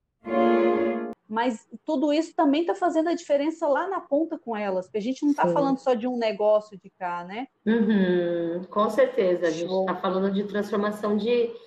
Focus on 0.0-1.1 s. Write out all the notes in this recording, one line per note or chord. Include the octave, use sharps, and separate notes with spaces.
A3 A#3 D4 F4 G#4 C#5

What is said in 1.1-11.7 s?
mas tudo isso também está fazendo a diferença lá na ponta com elas, porque a gente não está falando só de um negócio de cá, né? Uhum, com certeza, a gente está falando de transformação de,